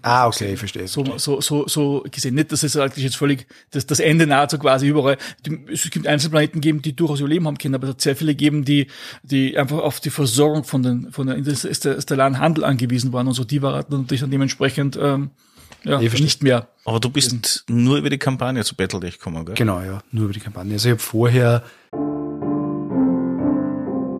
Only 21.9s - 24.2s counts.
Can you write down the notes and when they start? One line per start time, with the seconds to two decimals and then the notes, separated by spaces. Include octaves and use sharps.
21.93 D2 D3 A3 F4
22.41 D2 D3 G3 F4
22.89 C2 C3 F3 C4 A4
23.38 G2 D3 A3 C4
23.86 D2 C3 G3 C4 F4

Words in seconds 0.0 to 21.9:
Ah, okay, ich verstehe. So, so, so, so gesehen. Nicht, dass es eigentlich jetzt völlig das, das Ende naht, so quasi überall. Es gibt Einzelplaneten geben, die durchaus überleben haben können, aber es hat sehr viele gegeben, die, die einfach auf die Versorgung von den, von der interstellaren Handel angewiesen waren und so. Die waren natürlich dann dementsprechend, ähm, ja, ich nicht mehr. Aber du bist nur über die Kampagne zu Battletech gekommen, gell? Genau, ja, nur über die Kampagne. Also ich habe vorher